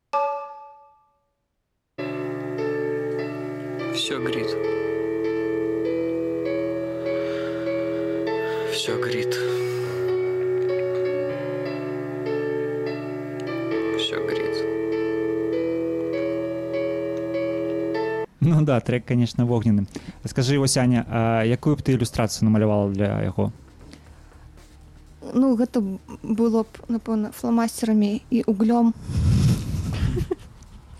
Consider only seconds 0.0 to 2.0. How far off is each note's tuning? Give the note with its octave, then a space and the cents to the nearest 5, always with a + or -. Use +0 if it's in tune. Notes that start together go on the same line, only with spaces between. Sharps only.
C#5 +30 A5 -25 D6 +10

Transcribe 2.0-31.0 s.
Все горит. Все горит. Все горит. Ну да трек конечно вогнены скажи вось Аня а якую б ты ілюстрацыю намалявала для яго ну гэта было б напэўна фламастерамі і углем